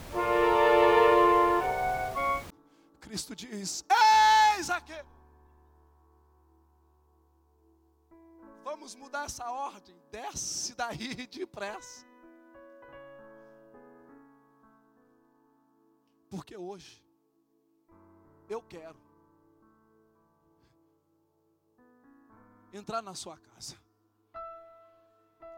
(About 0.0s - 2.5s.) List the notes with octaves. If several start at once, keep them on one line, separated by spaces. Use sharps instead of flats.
F4 A4 A#4 D5
C3 F#5
C#4 F5 C#6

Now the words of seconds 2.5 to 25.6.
Cristo diz: Eis aqui. Vamos mudar essa ordem. Desce daí depressa. Porque hoje eu quero entrar na sua casa.